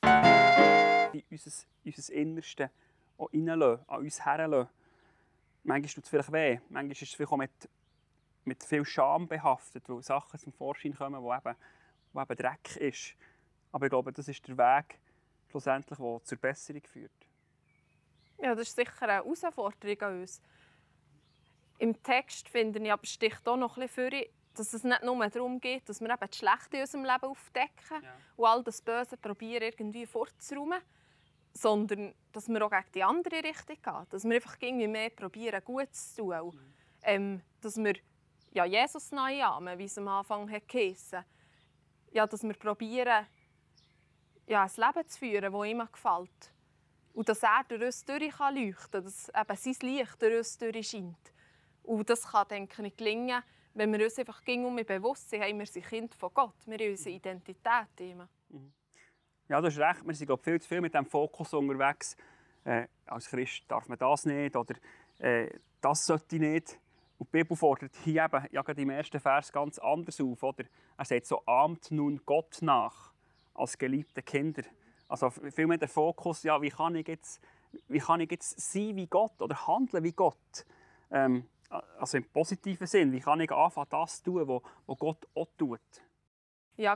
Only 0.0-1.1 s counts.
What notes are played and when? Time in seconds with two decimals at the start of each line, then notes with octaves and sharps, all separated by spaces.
0.03 D2 F#5
0.23 C3 E3 G#3 F5
0.56 D#3 G#3 C#4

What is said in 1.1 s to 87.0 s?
unser unser Innerste auch reinlassen, an uns herlassen. Manchmal tut es vielleicht weh, manchmal ist es vielleicht auch mit, mit viel Scham behaftet, weil Sachen zum Vorschein kommen, die eben, wo eben Dreck ist. Aber ich glaube, das ist der Weg, schlussendlich, der zur Besserung führt. Ja, das ist sicher eine Herausforderung an uns. Im Text finde ich aber sticht auch noch ein bisschen für, dass es nicht nur darum geht, dass wir eben das Schlechte in unserem Leben aufdecken ja. und all das Böse probieren irgendwie vorzuräumen, sondern dass wir auch gegen die andere Richtung gehen. Dass wir einfach irgendwie mehr probieren, Gutes zu tun. Mhm. Ähm, dass wir ja, Jesus neu ahmen, wie es am Anfang geheißen Ja, dass wir probieren, ja, ein Leben zu führen, das ihm gefällt. Und dass er durch uns durch kann leuchten kann, dass eben sein Licht durch uns durchscheint. Und das kann, denke ich, gelingen, wenn wir uns einfach um bewusst sind, haben wir sind Kind von Gott. Wir haben unsere Identität immer. Mhm. Ja, du hast recht. Wir sind glaub, viel zu viel mit dem Fokus unterwegs. Äh, als Christ darf man das nicht oder äh, das sollte ich nicht. Und die Bibel fordert hier eben ja, im ersten Vers ganz anders auf. Oder? Er sagt so, ahmt nun Gott nach als geliebte Kinder. Also vielmehr der Fokus, ja, wie kann ich jetzt, wie kann ich jetzt sein wie Gott oder handeln wie Gott? Ähm, also im positiven Sinn, wie kann ich anfangen, das zu tun, was Gott auch tut? Ja,